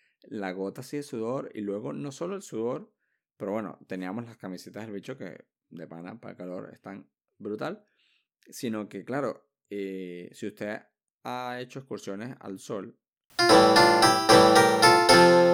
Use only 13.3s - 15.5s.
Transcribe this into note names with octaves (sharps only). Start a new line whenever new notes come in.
F4
A2 E3 G3 E4
D4 F4
E4 G4
A2 E3 G3 E4 G4
G4 A#4
F4 A4
C3 F3 F4 A4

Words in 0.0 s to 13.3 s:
La gota así de sudor y luego no solo el sudor, pero bueno, teníamos las camisetas del bicho que de pana para el calor están brutal. Sino que, claro, eh, si usted ha hecho excursiones al sol